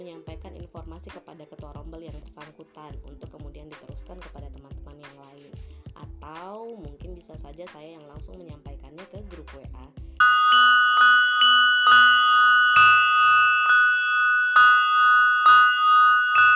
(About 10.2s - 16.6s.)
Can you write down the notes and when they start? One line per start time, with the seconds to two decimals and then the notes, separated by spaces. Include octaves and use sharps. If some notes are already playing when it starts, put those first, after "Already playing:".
Already playing: D#6 F#6
10.52 F#7
10.97 D#6 F#6
11.41 F#7
11.87 D#6 F#6
12.76 D#6 F#6 E7
13.66 D#6 F#6
14.56 D#6 F#6
15.46 D#6 F#6
16.35 D#6 F#6 E7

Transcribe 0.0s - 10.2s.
menyampaikan informasi kepada ketua rombel yang bersangkutan untuk kemudian diteruskan kepada teman-teman yang lain. Atau mungkin bisa saja saya yang langsung menyampaikannya ke grup WA